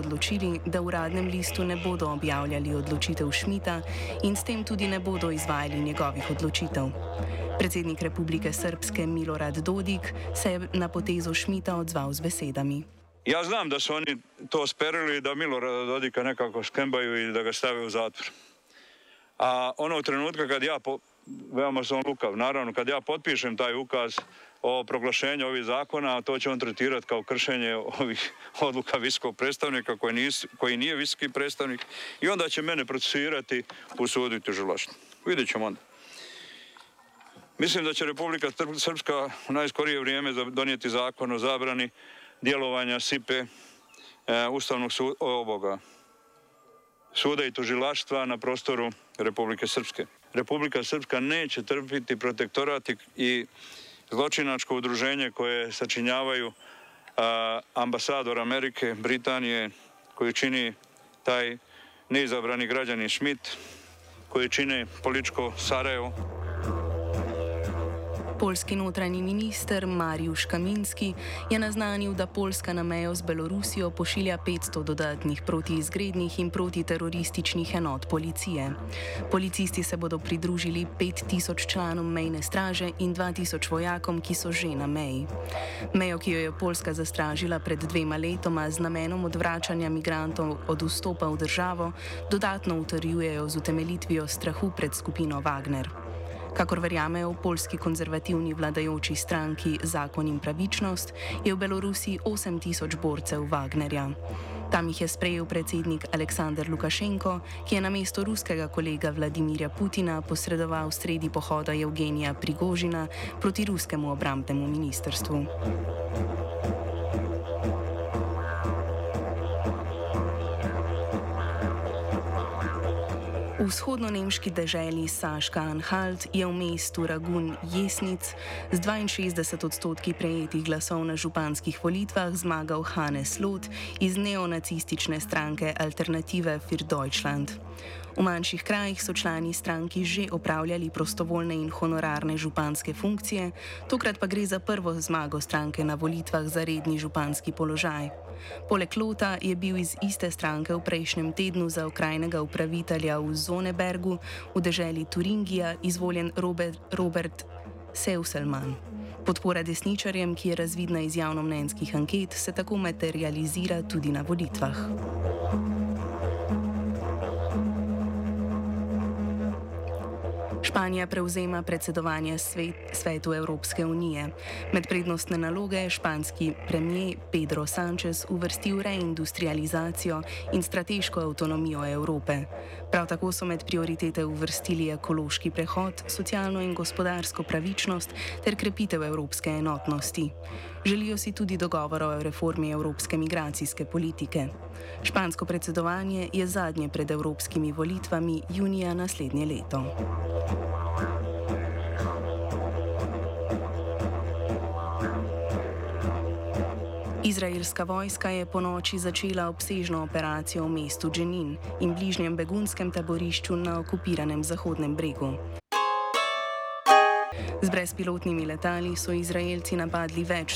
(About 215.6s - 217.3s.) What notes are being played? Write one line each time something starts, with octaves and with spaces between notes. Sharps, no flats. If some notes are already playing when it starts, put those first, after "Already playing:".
G#4 C5 C#5
C#5 D5 E5
G#4 D#5 G5 C#6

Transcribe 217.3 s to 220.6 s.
Z brezpilotnimi letali so Izraelci napadli več